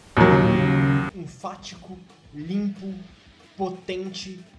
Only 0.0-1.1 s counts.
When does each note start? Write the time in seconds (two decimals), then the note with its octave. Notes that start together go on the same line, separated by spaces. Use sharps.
0.17 D#2 A#2 D#3 F#3
0.30 C#3
0.44 A#2
0.59 C#3